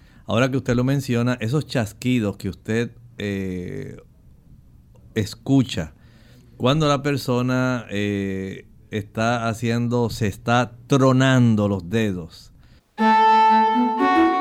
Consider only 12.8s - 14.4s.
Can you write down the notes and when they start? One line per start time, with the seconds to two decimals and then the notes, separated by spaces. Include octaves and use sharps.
12.99 A3 A4
13.50 A3
13.74 B3
13.99 C#4 F#4
14.15 E4